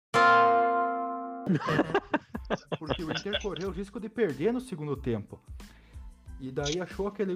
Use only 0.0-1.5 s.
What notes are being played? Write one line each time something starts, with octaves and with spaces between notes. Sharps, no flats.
A#3 C4 F4